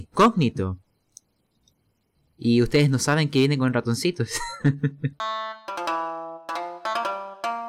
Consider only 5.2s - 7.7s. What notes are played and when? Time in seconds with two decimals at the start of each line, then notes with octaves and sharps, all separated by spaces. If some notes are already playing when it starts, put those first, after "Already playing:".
Already playing: A3
5.68 G3
5.77 F3
5.87 E3
6.49 E3
6.55 F3
6.85 A3
6.95 A#3
7.05 G3
7.44 A#3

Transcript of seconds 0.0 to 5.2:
incógnito. Y ustedes no saben que viene con ratoncitos.